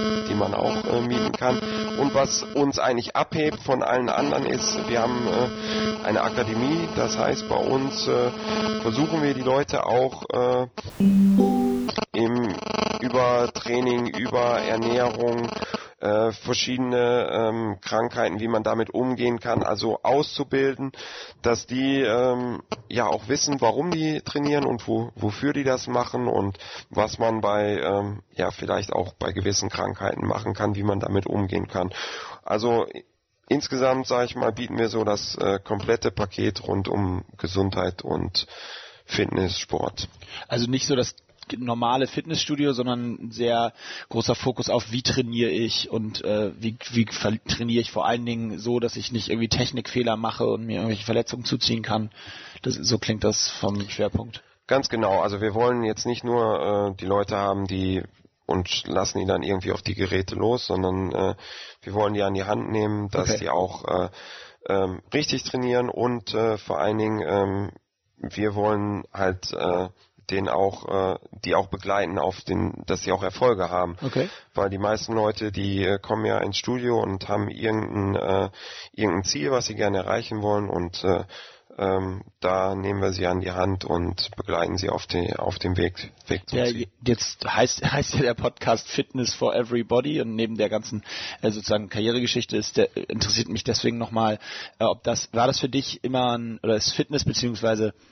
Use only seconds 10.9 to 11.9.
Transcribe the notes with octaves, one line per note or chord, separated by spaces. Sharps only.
G3
B3 G4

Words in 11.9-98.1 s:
im, über Training, über Ernährung äh, verschiedene ähm, Krankheiten, wie man damit umgehen kann, also auszubilden, dass die ähm, ja auch wissen, warum die trainieren und wo, wofür die das machen und was man bei ähm, ja vielleicht auch bei gewissen Krankheiten machen kann, wie man damit umgehen kann. Also insgesamt sage ich mal bieten wir so das äh, komplette Paket rund um Gesundheit und Fitness, Sport. Also nicht so das normale Fitnessstudio, sondern ein sehr großer Fokus auf, wie trainiere ich und äh, wie, wie trainiere ich vor allen Dingen so, dass ich nicht irgendwie Technikfehler mache und mir irgendwelche Verletzungen zuziehen kann. Das, so klingt das vom Schwerpunkt. Ganz genau. Also wir wollen jetzt nicht nur äh, die Leute haben, die und lassen die dann irgendwie auf die Geräte los, sondern äh, wir wollen die an die Hand nehmen, dass okay. die auch äh, ähm, richtig trainieren und äh, vor allen Dingen ähm, wir wollen halt äh, den auch, äh, die auch begleiten auf den, dass sie auch Erfolge haben. Okay. Weil die meisten Leute, die äh, kommen ja ins Studio und haben irgendein, äh, irgendein Ziel, was sie gerne erreichen wollen und äh, ähm, da nehmen wir sie an die Hand und begleiten sie auf, die, auf dem Weg, Weg zum ja, Ziel. Jetzt heißt, heißt ja der Podcast Fitness for Everybody und neben der ganzen äh, sozusagen Karrieregeschichte ist der, interessiert mich deswegen nochmal, äh, ob das, war das für dich immer ein, oder ist Fitness beziehungsweise